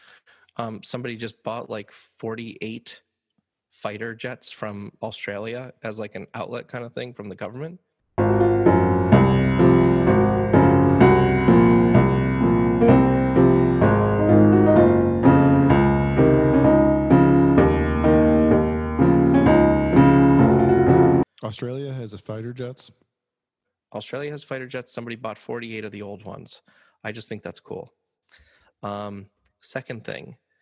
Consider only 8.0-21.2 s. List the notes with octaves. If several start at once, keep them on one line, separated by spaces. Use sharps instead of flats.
G#1 F4
F#4
F4
F#2 F3
C2
C3 F3
G#1 F#4
F#2 C#3 F3
C2 F#4
A#2 F3
C2
A#2 F3
A#3
C2 C4
C3 F3
G#1 G#3
D#4
G#2 D#3 F4
F#4
D#4
F#1 F4
F2 C#3
C#2
C3 D#3
C#4
C#2 D#4
C#3 F3
D#2
D#3
D#2
C#3 F3
C#4
C#2 D#4
C#3 F3
F1 F4
F#4
F4
F#4
F4
F2 C#3 F3 F#4
F4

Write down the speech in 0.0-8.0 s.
Um somebody just bought like 48 fighter jets from Australia as like an outlet kind of thing from the government.